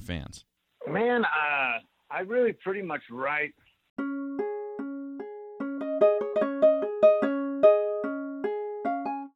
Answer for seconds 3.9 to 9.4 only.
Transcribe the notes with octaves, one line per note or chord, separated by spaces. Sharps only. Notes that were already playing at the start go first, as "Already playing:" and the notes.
C#4 C#5
G#4
C#4
G#4
C#4 C#5
D#5
G#4 D#5
C#5
D#5
C#4 C#5
D#5
G#4
D#5
C#4 C#5
G#4 D#5
C#4
G#4
C#4 F5
G#5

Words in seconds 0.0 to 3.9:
fans? Man, uh, I really pretty much write